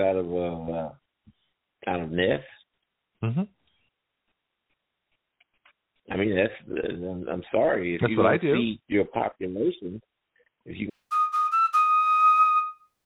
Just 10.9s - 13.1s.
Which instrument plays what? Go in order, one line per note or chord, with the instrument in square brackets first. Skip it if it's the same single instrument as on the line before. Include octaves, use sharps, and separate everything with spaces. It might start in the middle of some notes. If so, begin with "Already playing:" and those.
[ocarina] D#6
D#6
E6
D#6